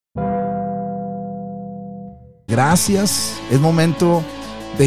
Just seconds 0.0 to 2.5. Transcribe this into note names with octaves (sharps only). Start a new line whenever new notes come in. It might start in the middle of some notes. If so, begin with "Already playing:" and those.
D#2 B2 E3 G3 B4 F5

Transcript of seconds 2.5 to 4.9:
gracias, es momento de